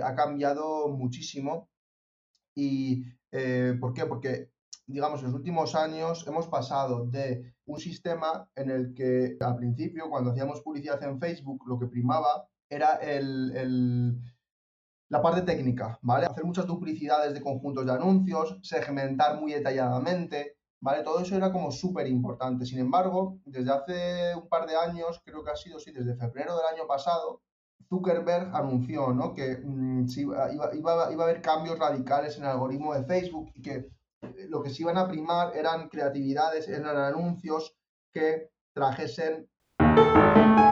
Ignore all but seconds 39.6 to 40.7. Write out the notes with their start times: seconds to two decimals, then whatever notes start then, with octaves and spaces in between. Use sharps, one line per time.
39.80 D#2
39.97 A4
40.15 G#1
40.35 A3
40.57 G#5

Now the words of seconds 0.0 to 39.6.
ha cambiado muchísimo. ¿Y eh, por qué? Porque, digamos, en los últimos años hemos pasado de un sistema en el que al principio, cuando hacíamos publicidad en Facebook, lo que primaba era el, la parte técnica, ¿vale? Hacer muchas duplicidades de conjuntos de anuncios, segmentar muy detalladamente, ¿vale? Todo eso era como súper importante. Sin embargo, desde hace un par de años, creo que ha sido, sí, desde febrero del año pasado, Zuckerberg anunció ¿no? que mm, iba, iba, a haber cambios radicales en el algoritmo de Facebook y que lo que se iban a primar eran creatividades, eran anuncios que trajesen